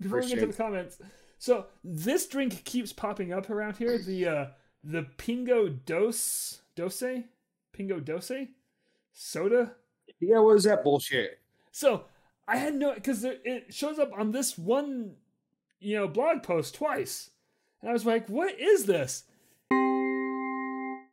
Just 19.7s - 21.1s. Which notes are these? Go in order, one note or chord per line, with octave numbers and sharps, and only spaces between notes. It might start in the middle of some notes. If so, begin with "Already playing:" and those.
C4 G4 G5 C6 A#6 C7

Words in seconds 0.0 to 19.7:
before we First get to the comments, so this drink keeps popping up around here. The uh, the Pingo Doce Doce Pingo Doce soda. Yeah, what is that bullshit? So I had no because it shows up on this one, you know, blog post twice, and I was like, "What is this?"